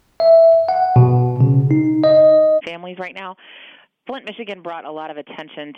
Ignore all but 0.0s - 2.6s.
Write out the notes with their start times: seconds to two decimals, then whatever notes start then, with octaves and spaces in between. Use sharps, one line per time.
0.20 E5
0.69 F#5
0.96 B2
1.41 C#3
1.71 D#4
2.04 D#5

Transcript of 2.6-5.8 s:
families right now. Flint, Michigan brought a lot of attention